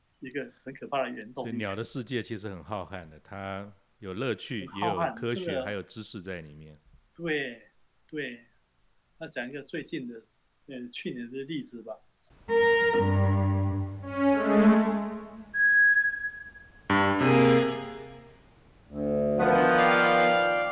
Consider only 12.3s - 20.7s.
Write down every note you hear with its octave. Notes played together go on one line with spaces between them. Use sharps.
A#4
G2
C#4
G#3 A3
G#6
G2
C3 A#3 G#4
D2
D#3 F3 B3
D5 F5 G5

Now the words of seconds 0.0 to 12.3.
一个很可怕的原动力。鸟的世界其实很浩瀚的，它有乐趣，也有科学，这个、还有知识在里面。对对，那讲一个最近的，呃，去年的例子吧。